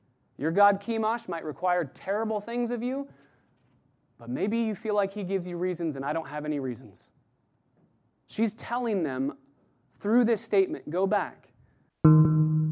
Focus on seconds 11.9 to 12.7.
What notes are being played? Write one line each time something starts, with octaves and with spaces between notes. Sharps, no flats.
D#3
D#3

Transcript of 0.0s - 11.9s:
Your God, Chemosh, might require terrible things of you, but maybe you feel like he gives you reasons and I don't have any reasons. She's telling them through this statement, go back,